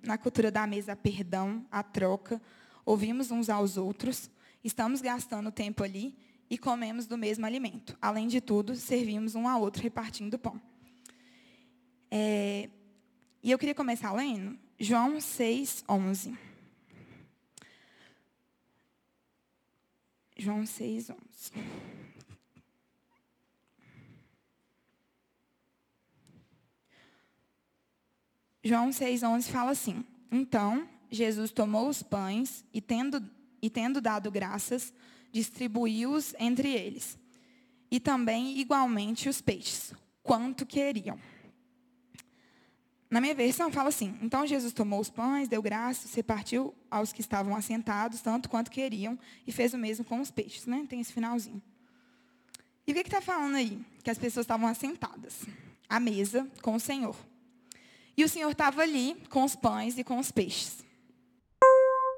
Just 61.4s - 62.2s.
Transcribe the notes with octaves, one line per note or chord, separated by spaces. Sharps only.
C5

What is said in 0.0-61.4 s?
Na cultura da mesa, perdão, a troca. Ouvimos uns aos outros. Estamos gastando tempo ali e comemos do mesmo alimento. Além de tudo, servimos um ao outro repartindo pão. É, e eu queria começar lendo João 6, 11. João 6, 11. João 6,11 fala assim: Então Jesus tomou os pães e, tendo, e tendo dado graças, distribuiu-os entre eles. E também, igualmente, os peixes, quanto queriam. Na minha versão, fala assim: Então Jesus tomou os pães, deu graças, repartiu aos que estavam assentados, tanto quanto queriam, e fez o mesmo com os peixes. Né? Tem esse finalzinho. E o que está falando aí? Que as pessoas estavam assentadas à mesa com o Senhor. E o Senhor estava ali com os pães e com os peixes.